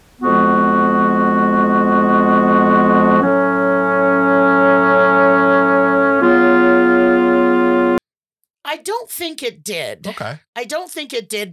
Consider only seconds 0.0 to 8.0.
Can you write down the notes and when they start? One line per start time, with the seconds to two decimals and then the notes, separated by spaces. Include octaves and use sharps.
0.21 F2 F3 G#3 B3 F#4
3.20 A2 F#3 C#4
6.20 C#3 F#3 B3 F4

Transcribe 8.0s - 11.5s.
I don't think it did. okay. I don't think it did